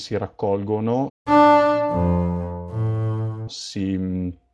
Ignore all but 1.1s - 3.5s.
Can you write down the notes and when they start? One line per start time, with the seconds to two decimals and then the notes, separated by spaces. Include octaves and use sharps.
1.28 D4
1.91 F2
2.70 A2